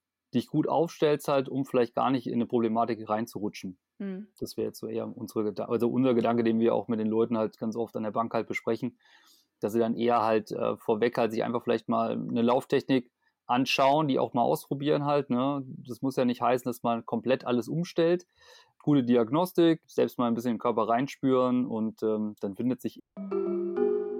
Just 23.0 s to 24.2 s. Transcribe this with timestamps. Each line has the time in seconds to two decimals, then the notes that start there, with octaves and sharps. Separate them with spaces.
23.17 G3
23.31 F4 G4
23.46 G3
23.77 B3 F#4 G#4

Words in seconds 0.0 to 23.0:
dich gut aufstellst halt, um vielleicht gar nicht in eine Problematik reinzurutschen. Mhm. Das wäre jetzt so eher unsere, also unser Gedanke, den wir auch mit den Leuten halt ganz oft an der Bank halt besprechen, dass sie dann eher halt äh, vorweg halt sich einfach vielleicht mal eine Lauftechnik anschauen, die auch mal ausprobieren halt. Ne? Das muss ja nicht heißen, dass man komplett alles umstellt. Gute Diagnostik, selbst mal ein bisschen in den Körper reinspüren und ähm, dann findet sich